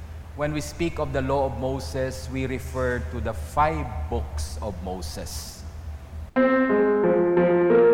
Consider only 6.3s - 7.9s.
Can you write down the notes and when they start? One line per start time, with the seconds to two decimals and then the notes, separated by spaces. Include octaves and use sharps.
6.36 C4
6.69 G#3
7.03 F3
7.37 F3
7.70 A#3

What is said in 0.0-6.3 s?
When we speak of the law of Moses, we refer to the five books of Moses